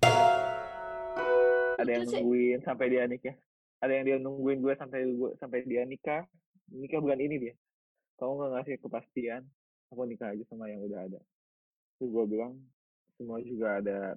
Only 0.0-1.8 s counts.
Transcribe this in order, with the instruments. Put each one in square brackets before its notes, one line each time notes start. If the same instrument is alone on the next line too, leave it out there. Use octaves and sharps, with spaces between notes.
[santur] F#3 E5 [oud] F5
[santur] F#4 B4